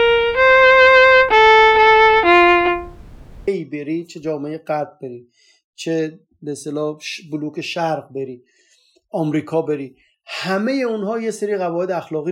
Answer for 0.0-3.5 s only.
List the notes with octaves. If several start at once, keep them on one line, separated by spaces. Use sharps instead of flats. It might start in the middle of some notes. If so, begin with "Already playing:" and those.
Already playing: A#4
C5
A4
A4
F4